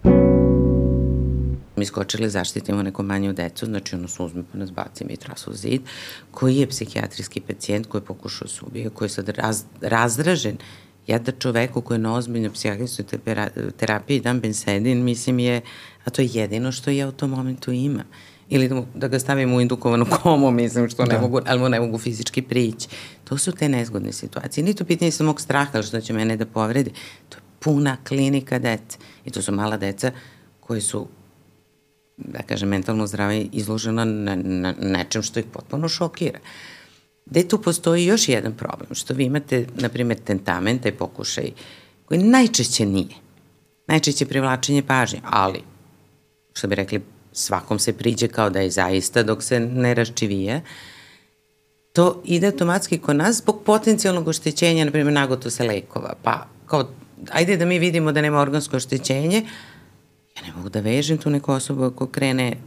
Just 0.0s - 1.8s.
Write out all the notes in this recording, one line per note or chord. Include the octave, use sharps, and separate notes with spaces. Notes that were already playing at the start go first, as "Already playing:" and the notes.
C2 F#3 B3 C#4